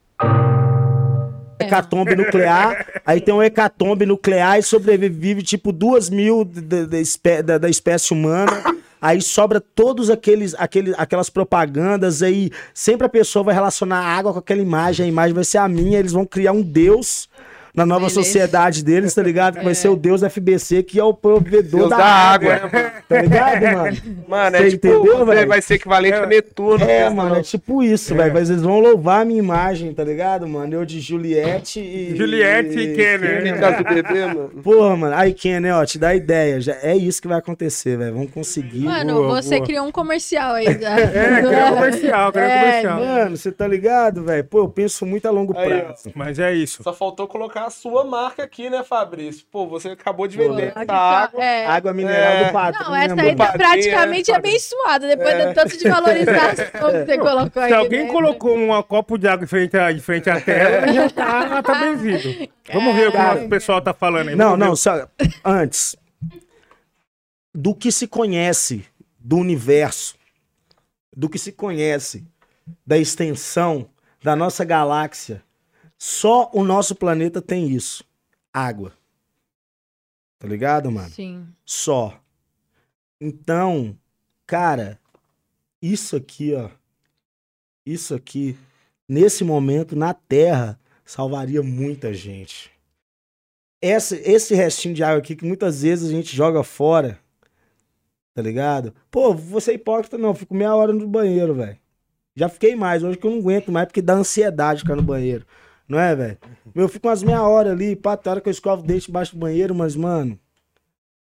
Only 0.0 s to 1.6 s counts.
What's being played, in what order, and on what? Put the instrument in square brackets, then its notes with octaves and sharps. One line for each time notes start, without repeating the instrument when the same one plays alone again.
[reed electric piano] A2 C3 A#4 D5 G5 D#6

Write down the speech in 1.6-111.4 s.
hecatombe nuclear, aí tem um hecatombe nuclear e sobrevive, tipo, duas mil da, da, espé- da- da espécie humana. Aí sobra todos aqueles, aqueles, aquelas propagandas aí. Sempre a pessoa vai relacionar a água com aquela imagem, a imagem vai ser a minha, eles vão criar um deus na nova Beleza. sociedade deles, tá ligado? Que vai É. ser o Deus FBC, que é o provedor Deus da, da água. água, né? Tá ligado, mano? Mano, Você é tipo, entendeu, velho? vai ser equivalente a Netuno. É, mano, é tipo isso, velho. Mas eles vão louvar a minha imagem, tá ligado, mano? Eu de Juliette e. Juliette e Kenner. Por causa do bebê, mano. Porra, mano. Aí, Kenner, ó, te dá ideia. Já é isso que vai acontecer, velho. Vamos conseguir. Mano, boa, você boa. criou um comercial aí. Já. É, criou um comercial, criou um É, comercial. Mano, você tá ligado, velho? Pô, eu penso muito a longo Aí, prazo. Mas é isso. Só faltou colocar a sua marca aqui, né, Fabrício? Pô, você acabou de Pô, vender aqui essa tá- água. é. Água mineral É. do patrão. Não, essa né, aí mano? tá praticamente é, abençoada, depois do tanto de valorização que você colocou aí. Se alguém né? colocou um copo de água em frente à, em frente à tela, já tá, tá benzido. Vamos ver o que o pessoal tá falando aí. Não, não, só antes. Do que se conhece do universo, do que se conhece da extensão da nossa galáxia, só o nosso planeta tem isso: água. Tá ligado, mano? Sim. Só. Então, cara, isso aqui, ó. Isso aqui, nesse momento, na Terra, salvaria muita gente. Essa, esse restinho de água aqui que muitas vezes a gente joga fora, tá ligado? Pô, você é hipócrita, não. Fico meia hora no banheiro, velho. Já fiquei mais, hoje que eu não aguento mais, porque dá ansiedade ficar no banheiro. Não é, velho? Eu fico umas meia hora ali, pá, tem hora que eu escovo o dente embaixo do banheiro, mas, mano.